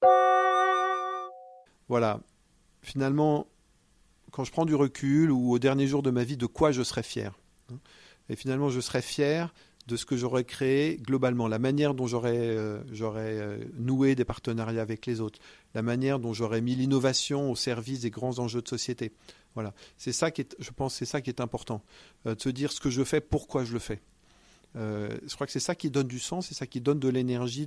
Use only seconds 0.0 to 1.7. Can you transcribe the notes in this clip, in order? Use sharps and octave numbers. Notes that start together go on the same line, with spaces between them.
F#4 C5 F#5 D6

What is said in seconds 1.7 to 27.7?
voilà finalement quand je prends du recul ou au dernier jour de ma vie, de quoi je serais fier. Et finalement, je serais fier de ce que j'aurais créé globalement, la manière dont j'aurais euh, euh, noué des partenariats avec les autres, la manière dont j'aurais mis l'innovation au service des grands enjeux de société. Voilà, c'est ça qui est, je pense, c'est ça qui est important, euh, de se dire ce que je fais, pourquoi je le fais. je crois que c'est ça qui donne du sens, c'est ça qui donne de l'énergie,